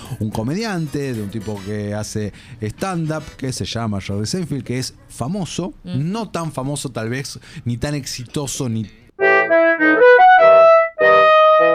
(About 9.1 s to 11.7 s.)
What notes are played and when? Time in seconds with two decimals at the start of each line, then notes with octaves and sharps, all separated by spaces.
9.19 A2 E3 G4
9.49 E4
9.78 A2 E3 D#4
9.94 A4
9.99 B4
10.18 F#5
10.38 G2 D#3 E5
10.98 G2 D#3 D#5
11.58 E3